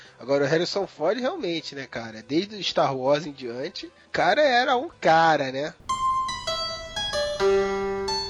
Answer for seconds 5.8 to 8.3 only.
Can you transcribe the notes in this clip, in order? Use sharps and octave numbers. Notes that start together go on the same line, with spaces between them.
C6
B5
E5
G#5
D5
G3
A5